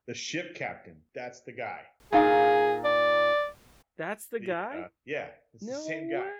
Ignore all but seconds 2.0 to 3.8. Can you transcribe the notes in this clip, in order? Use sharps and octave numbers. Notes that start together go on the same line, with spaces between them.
A#2 D#4 G#4 F5
D5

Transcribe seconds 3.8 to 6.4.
That's the guy. uh, yeah, it's no the same guy.